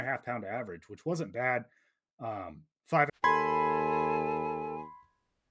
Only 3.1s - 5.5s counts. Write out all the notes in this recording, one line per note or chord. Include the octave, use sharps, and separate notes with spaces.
D#2 A4 G#5 B5 C6 G#6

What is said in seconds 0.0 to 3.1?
half pound average which wasn't bad um five